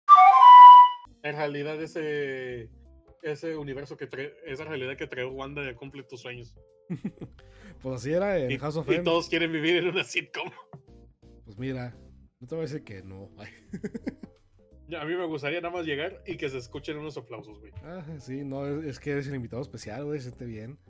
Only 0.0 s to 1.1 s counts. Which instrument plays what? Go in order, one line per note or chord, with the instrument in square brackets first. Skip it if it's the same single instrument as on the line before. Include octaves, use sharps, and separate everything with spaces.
[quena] D6
F#5
G5
C6
B5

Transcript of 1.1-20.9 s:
En realidad ese ese universo que trae, esa realidad que trae Wanda de cumple tus sueños. Pues así era en Y, House of y todos quieren vivir en una sitcom. Pues mira, no te voy a decir que no. A mí me gustaría nada más llegar y que se escuchen unos aplausos, güey. Ah, sí, no, es, es que eres el invitado especial, güey, siente bien.